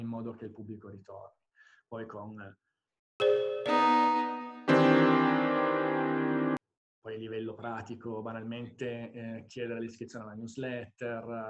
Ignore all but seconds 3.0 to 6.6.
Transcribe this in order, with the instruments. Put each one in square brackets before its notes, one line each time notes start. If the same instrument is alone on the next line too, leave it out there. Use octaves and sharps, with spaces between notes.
[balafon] G#4 C5 D5
[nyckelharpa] B3 D#4 [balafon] D5
[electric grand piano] D#3 E3 C4 D4 G4